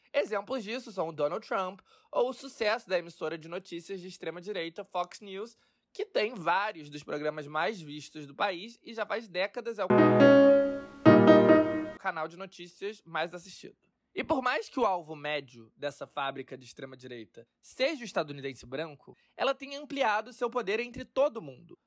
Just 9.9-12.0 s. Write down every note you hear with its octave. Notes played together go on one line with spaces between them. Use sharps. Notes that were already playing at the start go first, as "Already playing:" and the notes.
Already playing: B2 G#3
D#4
C#4
A#2 G3 D#4
D#4
D#4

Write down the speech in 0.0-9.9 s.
Exemplos disso são o Donald Trump ou o sucesso da emissora de notícias de extrema-direita Fox News, que tem vários dos programas mais vistos do país e já faz décadas é o